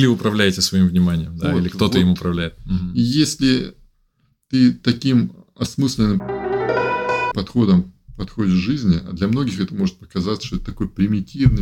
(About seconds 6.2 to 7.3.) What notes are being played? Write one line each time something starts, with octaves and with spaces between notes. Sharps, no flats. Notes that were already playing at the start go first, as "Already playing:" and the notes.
Already playing: C2 B2 G3
G4
F#4
G4
A4
A#4
B4
B4